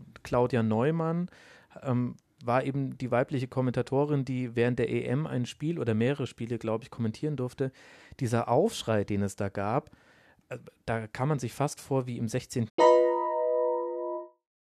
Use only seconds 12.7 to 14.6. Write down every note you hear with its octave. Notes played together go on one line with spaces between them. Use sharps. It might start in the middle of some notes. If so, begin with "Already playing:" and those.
F4 B4 D#5 A#5 B5